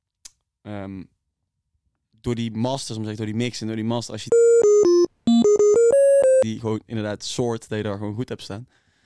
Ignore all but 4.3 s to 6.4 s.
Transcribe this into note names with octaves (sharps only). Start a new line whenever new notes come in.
A#4
G#4
F4
A#3
G#4
G#4
A#4
C#5
C5